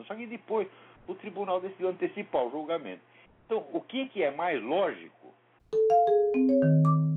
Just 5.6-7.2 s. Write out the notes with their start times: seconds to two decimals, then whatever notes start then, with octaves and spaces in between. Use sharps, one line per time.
5.73 A4
5.90 F5
6.07 G#4
6.34 C4
6.49 C#5
6.62 D#3
6.85 D6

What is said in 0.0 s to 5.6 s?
Só que depois o tribunal decidiu antecipar o julgamento. Então, o que, que é mais lógico